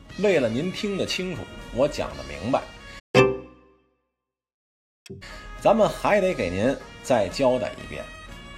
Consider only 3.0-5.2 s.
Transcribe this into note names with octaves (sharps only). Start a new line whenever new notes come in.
B1 B3 C4 G4 A5 D6